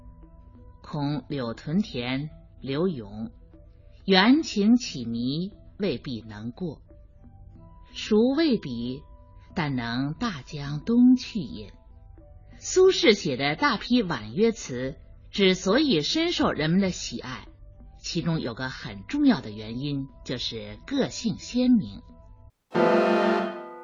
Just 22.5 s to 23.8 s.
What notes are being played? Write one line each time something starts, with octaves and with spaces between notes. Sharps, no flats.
F3 G3 A3 B3 F4 D#5 E5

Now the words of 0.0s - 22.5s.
：“恐柳屯田柳永缘情起迷，未必能过。孰未必？”但能大江东去也。苏轼写的大批婉约词之所以深受人们的喜爱，其中有个很重要的原因，就是个性鲜明。